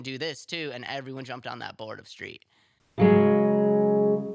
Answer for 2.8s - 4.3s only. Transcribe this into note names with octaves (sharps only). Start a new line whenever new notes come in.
C#3 F#3 G#3